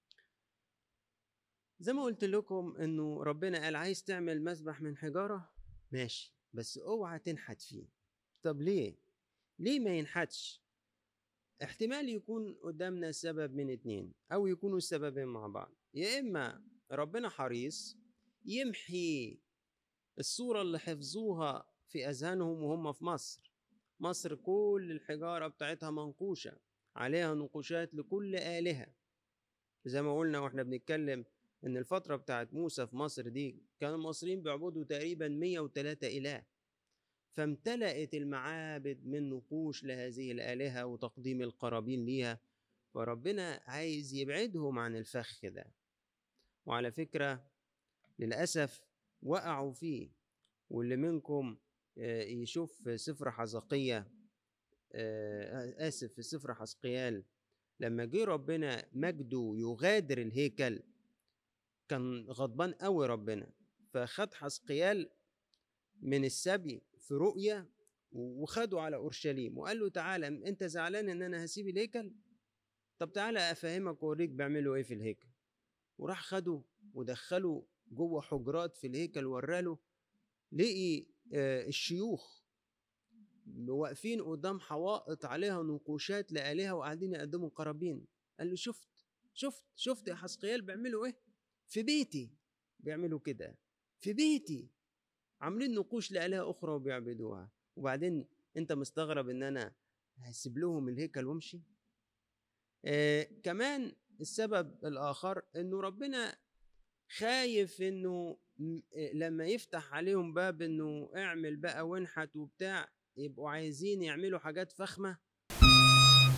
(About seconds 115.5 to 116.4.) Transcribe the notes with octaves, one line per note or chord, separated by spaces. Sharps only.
C3 D#6